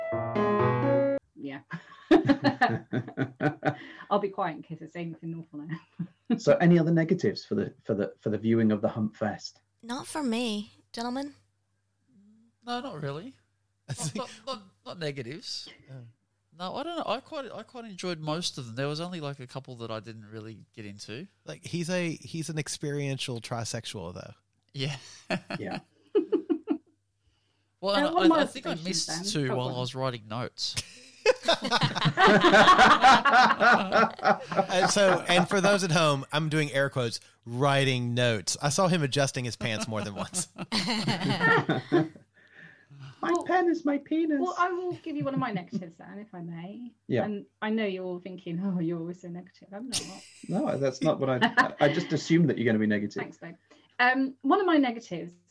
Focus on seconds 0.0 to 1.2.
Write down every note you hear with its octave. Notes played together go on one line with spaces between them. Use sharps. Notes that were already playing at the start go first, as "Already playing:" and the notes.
Already playing: E5
A#2
G#3
B2
C#4